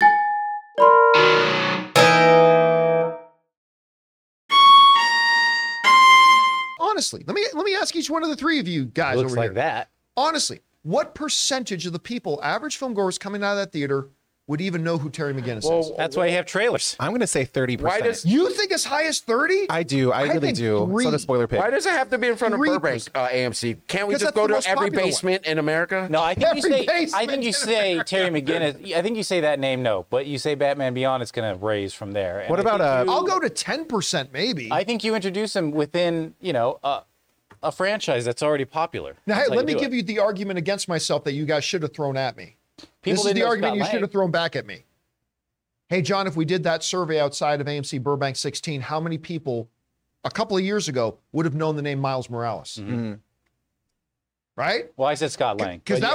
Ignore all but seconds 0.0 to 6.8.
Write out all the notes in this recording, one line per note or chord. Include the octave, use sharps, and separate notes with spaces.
G#5 A6
A#4 D5 B5 C6
D#3 F#3
E3 A#3 D#4
C#6
A#5
C6